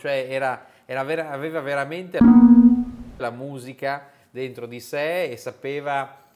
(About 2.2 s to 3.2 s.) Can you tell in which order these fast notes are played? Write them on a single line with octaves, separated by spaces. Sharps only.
A#3 C#4 B3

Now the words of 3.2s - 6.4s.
la musica dentro di sé e sapeva,